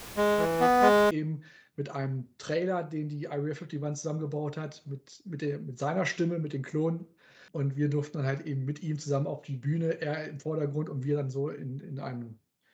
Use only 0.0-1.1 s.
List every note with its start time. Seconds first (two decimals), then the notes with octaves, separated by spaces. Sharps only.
0.17 G#3
0.38 E3
0.60 B3
0.82 G#3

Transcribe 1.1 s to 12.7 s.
eben mit einem Trailer, den die Area 51 zusammengebaut hat, mit, mit, der, mit seiner Stimme, mit den Klonen. Und wir durften dann halt eben mit ihm zusammen auf die Bühne, er im Vordergrund und wir dann so in, in einem